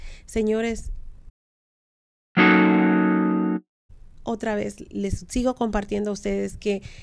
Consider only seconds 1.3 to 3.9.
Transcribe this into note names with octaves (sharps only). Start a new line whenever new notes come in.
F#3 A#3 C#4 D#4 F#4 A4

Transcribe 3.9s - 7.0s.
otra vez les sigo compartiendo a ustedes que